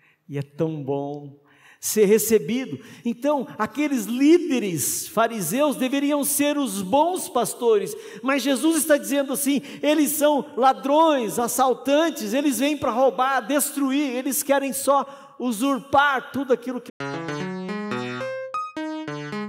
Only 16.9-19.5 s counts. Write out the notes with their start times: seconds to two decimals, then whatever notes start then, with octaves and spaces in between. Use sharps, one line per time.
17.00 C#3
17.14 E3
17.28 D3
17.40 F#3
17.69 G#3
17.91 B2
18.20 C5
18.54 D#6
18.77 D#4
19.07 D3
19.32 G#3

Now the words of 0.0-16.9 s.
E é tão bom ser recebido. Então, aqueles líderes fariseus deveriam ser os bons pastores, mas Jesus está dizendo assim: eles são ladrões, assaltantes, eles vêm para roubar, destruir, eles querem só usurpar tudo aquilo que